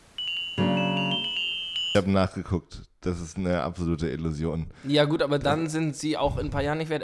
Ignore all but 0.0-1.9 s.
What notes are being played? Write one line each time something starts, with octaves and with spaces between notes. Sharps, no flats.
F#7
F7
F#7
C#3 F#3 A#3 D4 F7
E7
F7
G7
F#7
F7
F#7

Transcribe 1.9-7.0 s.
habe nachgeguckt. Das ist eine absolute Illusion. Ja gut, aber dann sind sie auch in ein paar Jahren nicht wert.